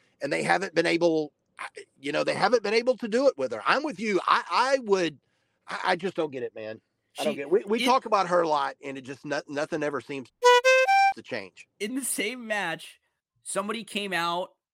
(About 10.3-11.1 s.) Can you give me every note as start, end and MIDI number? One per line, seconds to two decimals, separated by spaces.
10.43 10.58 71
10.64 10.84 72
10.87 11.08 79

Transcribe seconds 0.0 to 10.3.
and they haven't been able. You know, they haven't been able to do it with her. I'm with you. I I would. I, I just don't get it, man. I don't get. It. We we it- talk about her a lot, and it just not, nothing ever seems